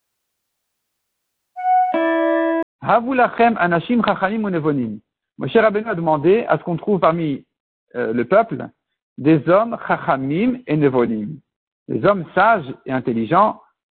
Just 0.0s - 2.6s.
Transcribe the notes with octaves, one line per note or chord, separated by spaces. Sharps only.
F#5
E4 D5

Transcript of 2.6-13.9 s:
anashim chachamim unevonim. Moshe Rabbeinu a demandé à ce qu'on trouve parmi euh, le peuple des hommes chachamim et nevonim. Les hommes sages et intelligents,